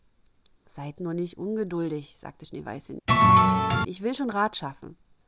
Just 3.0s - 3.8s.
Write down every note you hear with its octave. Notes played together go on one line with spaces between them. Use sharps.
A#2 E3 E5 A5 C#6
F#2
A4
D#2 A#2 F5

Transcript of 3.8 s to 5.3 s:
Ich will schon Rat schaffen,